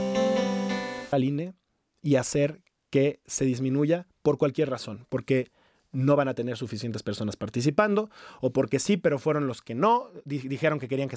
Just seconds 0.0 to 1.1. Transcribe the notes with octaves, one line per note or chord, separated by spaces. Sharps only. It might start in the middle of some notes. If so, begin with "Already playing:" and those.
Already playing: C3 G3
A3 C4
G3 B3
B3 D4